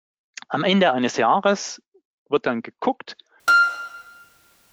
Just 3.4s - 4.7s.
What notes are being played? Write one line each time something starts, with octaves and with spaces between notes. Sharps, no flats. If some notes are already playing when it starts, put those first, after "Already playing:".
F6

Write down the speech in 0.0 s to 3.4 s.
Am Ende eines Jahres wird dann geguckt,